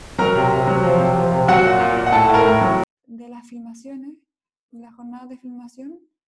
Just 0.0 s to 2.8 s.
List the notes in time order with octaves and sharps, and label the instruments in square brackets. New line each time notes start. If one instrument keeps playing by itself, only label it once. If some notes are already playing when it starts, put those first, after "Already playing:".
[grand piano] F#3 A#4 A#5
C3
C3
F#3
F3
C3
F3
C3
F#3 F#4 F#5
A#2
A#2
A#2
F#5
A2 A4 A5
A2
A#4 A#5
A2
F#3